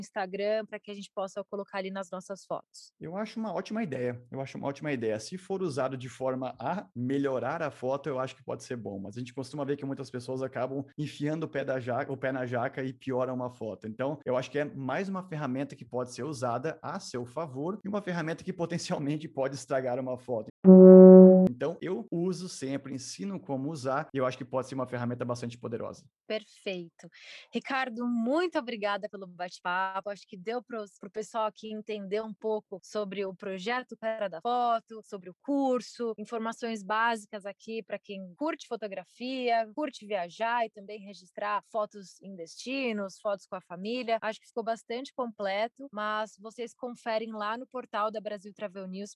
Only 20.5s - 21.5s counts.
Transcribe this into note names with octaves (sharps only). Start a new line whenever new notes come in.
F#3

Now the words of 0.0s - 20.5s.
Instagram para que a gente possa colocar ali nas nossas fotos? Eu acho uma ótima ideia. Eu acho uma ótima ideia. Se for usado de forma a melhorar a foto, eu acho que pode ser bom. Mas a gente costuma ver que muitas pessoas acabam enfiando o pé, da jaca, o pé na jaca e pioram uma foto. Então, eu acho que é mais uma ferramenta que pode ser usada a seu favor e uma ferramenta que potencialmente pode estragar uma foto.